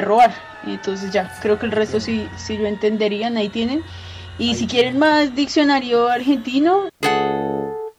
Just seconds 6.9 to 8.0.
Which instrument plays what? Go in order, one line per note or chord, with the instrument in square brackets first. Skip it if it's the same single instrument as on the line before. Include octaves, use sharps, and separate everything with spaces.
[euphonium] C#2 [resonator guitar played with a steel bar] G#4 A4 F#5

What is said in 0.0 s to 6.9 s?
robar. Entonces ya, creo que el resto sí, sí lo entenderían, ahí tienen. Y si quieren más diccionario argentino,